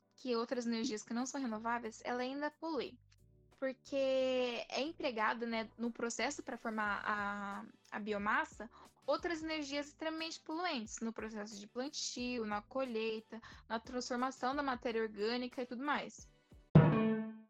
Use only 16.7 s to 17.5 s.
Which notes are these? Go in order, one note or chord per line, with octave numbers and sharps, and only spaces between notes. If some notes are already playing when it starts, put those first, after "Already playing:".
D#3
C#4
A3